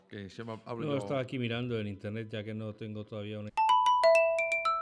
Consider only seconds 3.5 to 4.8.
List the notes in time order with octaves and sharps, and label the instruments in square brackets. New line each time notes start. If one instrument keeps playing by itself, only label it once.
[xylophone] A5
B5
B5
E5
E7
D7
D7
E6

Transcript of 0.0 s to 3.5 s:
Que se me no, estaba aquí mirando en internet, ya que no tengo todavía una